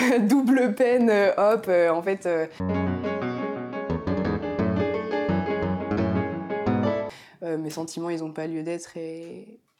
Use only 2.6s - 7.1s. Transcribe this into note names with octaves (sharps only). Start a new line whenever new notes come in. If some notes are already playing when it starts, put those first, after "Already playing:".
Already playing: F#2
G#3
C#4
B2
G#3 C#4
B2
G#3 C#4
B2
G#3 C#4
E2 A3
F#2 D4 G#4
F#2
E2 G#2 A3
D4 G#4
F#2 A2 A3
D4 G#4
A3
D4 G#4
F#2 E3
G#3 C#4 G#4
F#2 E3
G#3 C#4 G#4
G#2
F#2 A2 E3
G#3 C#4 G#4
E3
G#3 C#4 G#4
G#2 B2 B3
E4 A4 D5